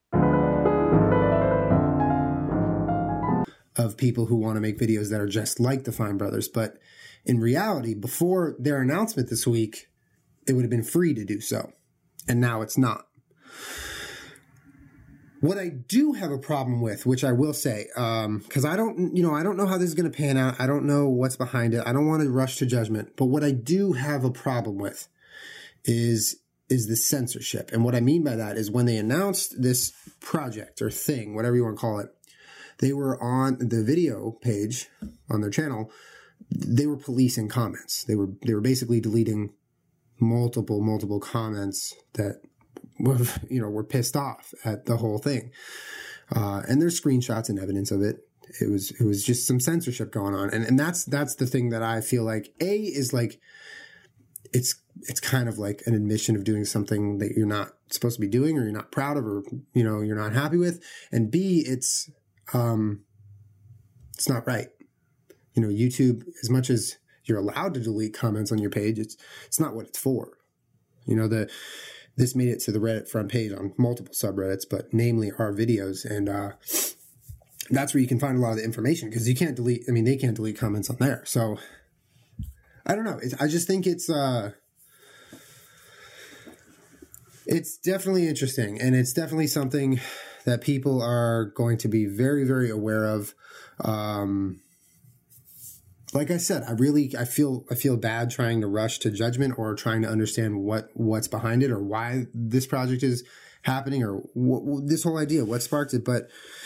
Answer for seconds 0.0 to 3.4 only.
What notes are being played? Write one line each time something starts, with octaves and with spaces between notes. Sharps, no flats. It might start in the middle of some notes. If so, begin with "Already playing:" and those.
D2 D3 F3 G#3 B3 F4
B4
B4
D4
D4
G#4
E4
G#1 G#2 F3
A4
B4
D5
E5
C5
B4
C5
F2 D3 F3 E5
G#5
F5
A1 G#2 F3
F5
G#5
B5
C3 F3 G#3 B3 A5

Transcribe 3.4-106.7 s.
of people who want to make videos that are just like the Fine Brothers. But in reality, before their announcement this week, it would have been free to do so. And now it's not. What I do have a problem with, which I will say, um, because I don't, you know, I don't know how this is going to pan out. I don't know what's behind it. I don't want to rush to judgment. But what I do have a problem with is is the censorship. And what I mean by that is when they announced this project or thing, whatever you want to call it, they were on the video page on their channel. They were policing comments. They were they were basically deleting multiple multiple comments that were you know were pissed off at the whole thing. Uh, and there's screenshots and evidence of it. It was it was just some censorship going on, and and that's that's the thing that I feel like a is like it's it's kind of like an admission of doing something that you're not supposed to be doing or you're not proud of or you know you're not happy with and b it's um it's not right you know youtube as much as you're allowed to delete comments on your page it's it's not what it's for you know the this made it to the reddit front page on multiple subreddits but namely r/videos. And uh that's where you can find a lot of the information because you can't delete i mean they can't delete comments on there. So i don't know. It's, i just think it's uh it's definitely interesting. And it's definitely something that people are going to be very very aware of. Um, like i said i really i feel i feel bad trying to rush to judgment or trying to understand what what's behind it or why this project is happening or what, this whole idea what sparked it but